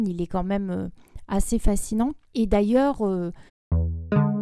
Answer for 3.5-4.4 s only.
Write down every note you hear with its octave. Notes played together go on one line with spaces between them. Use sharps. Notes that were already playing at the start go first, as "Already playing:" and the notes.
E2
D3 G#3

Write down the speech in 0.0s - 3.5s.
Il est quand même assez fascinant. Et d'ailleurs, euh,